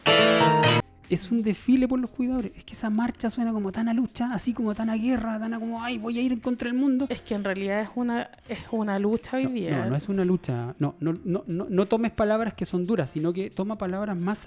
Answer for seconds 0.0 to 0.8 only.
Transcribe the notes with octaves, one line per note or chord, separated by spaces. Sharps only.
E3 A4 D5 F5
A3
D#3 A#5
A#2 D#4 F4 D#5 B5